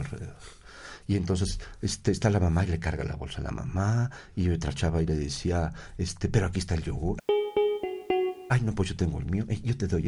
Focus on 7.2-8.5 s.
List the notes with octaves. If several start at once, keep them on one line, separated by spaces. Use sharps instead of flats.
G#4
G#4
F#4
F#4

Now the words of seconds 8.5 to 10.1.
Ay, no, pues yo tengo el mío. yo te doy